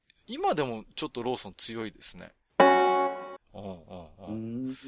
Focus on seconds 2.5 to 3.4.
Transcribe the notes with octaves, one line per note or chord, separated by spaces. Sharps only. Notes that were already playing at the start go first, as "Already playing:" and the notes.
C#4 F#4